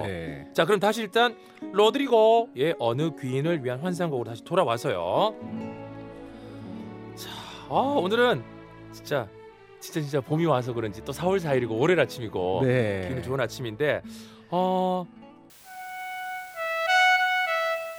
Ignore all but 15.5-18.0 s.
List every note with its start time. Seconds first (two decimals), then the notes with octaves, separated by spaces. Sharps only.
15.66 F#5
16.56 E5
16.87 F#5
17.17 F#5
17.47 E5